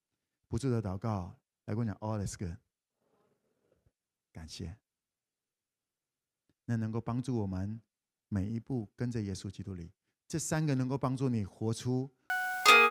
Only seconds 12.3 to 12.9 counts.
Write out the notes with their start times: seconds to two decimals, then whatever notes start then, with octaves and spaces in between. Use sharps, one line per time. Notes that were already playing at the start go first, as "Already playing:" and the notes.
Already playing: F#5
12.66 A#3 C#4 G#4